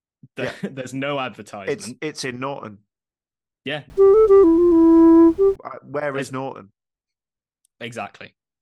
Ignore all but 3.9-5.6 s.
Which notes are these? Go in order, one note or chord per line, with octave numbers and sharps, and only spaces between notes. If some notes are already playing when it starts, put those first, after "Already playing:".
G4
A4
G4
E4
F4
E4
G4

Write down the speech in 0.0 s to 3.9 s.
yeah. There's no advertisement. It's it's in Norton. Yeah.